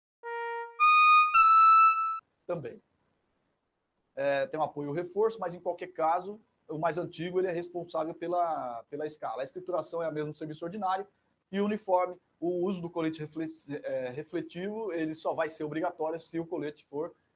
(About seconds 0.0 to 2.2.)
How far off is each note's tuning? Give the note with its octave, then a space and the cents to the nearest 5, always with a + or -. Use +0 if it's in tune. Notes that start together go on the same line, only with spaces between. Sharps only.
A#4 +5
D#6 -15
E6 +0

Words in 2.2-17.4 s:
também é, tem um apoio reforço, mas em qualquer caso, o mais antigo ele é responsável pela, pela escala. A escrituração é a mesma no serviço ordinário e uniforme, o uso do colete é, refletivo, ele só vai ser obrigatório se o colete for